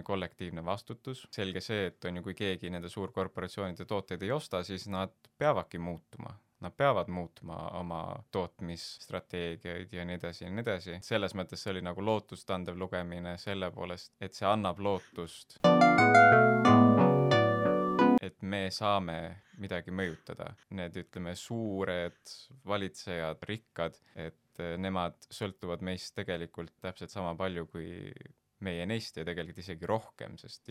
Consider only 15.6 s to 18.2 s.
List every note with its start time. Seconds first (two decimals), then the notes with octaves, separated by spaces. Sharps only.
15.64 D3 F3 B3 D5
15.81 F5
15.98 A2 G#3 B3 F#5
16.15 F5
16.31 B2 A3
16.65 A2 G#3 B3 D5
16.98 C#3 F#3 B3
17.31 A2 F#3 B3 D5
17.65 D3 F#3 B3
17.98 C#3 F3 G#3 B3 B4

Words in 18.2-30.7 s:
et me saame midagi mõjutada. Need, ütleme, suured valitsejad, rikkad, et nemad sõltuvad meist tegelikult täpselt sama palju kui meie neist ja tegelikult isegi rohkem, sest